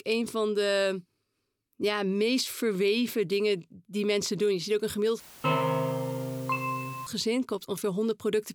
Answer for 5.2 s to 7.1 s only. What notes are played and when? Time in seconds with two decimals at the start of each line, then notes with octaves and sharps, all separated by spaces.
5.44 C3 D#3 A#4 C5
6.49 C6 E7